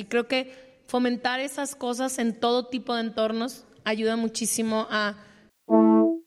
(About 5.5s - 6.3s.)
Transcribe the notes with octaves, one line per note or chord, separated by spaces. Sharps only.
A3 E4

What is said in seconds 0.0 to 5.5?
Y creo que fomentar esas cosas en todo tipo de entornos ayuda muchísimo a